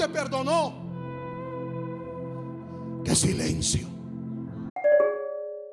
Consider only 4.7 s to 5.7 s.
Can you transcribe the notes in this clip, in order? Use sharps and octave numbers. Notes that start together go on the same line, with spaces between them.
F#5
D5
C#5
G#4